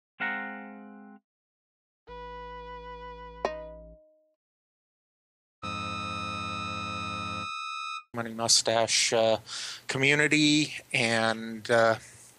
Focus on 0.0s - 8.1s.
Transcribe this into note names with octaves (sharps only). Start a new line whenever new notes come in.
G#3 C4 F5 F#5 A#5
A1 B4
D#4
F2 G#2 D#6 E6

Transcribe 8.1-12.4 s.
Money Mustache uh, community and uh,